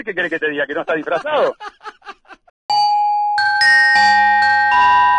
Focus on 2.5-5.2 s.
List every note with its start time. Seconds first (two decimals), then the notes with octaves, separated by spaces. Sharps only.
2.70 G#5
3.38 G6
3.61 A#6
3.95 G#5
4.42 G6
4.72 B5